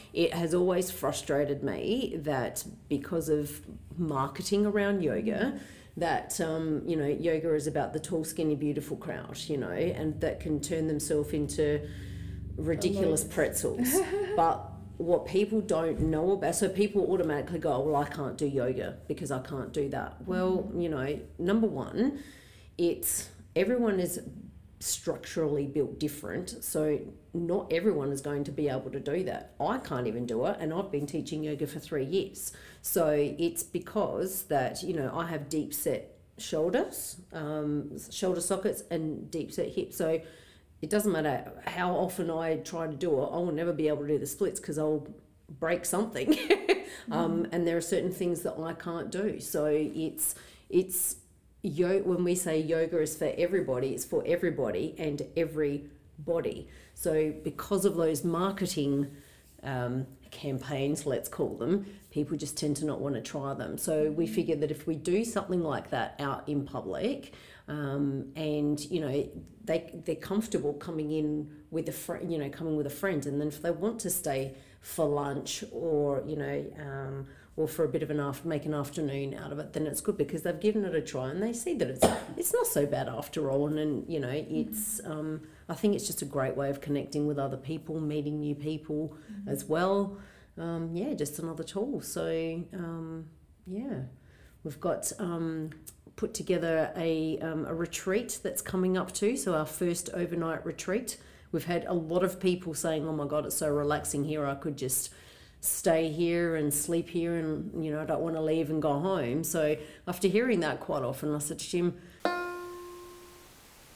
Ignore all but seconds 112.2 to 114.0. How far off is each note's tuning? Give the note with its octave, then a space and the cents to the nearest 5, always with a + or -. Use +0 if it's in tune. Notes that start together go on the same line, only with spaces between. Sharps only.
F4 +20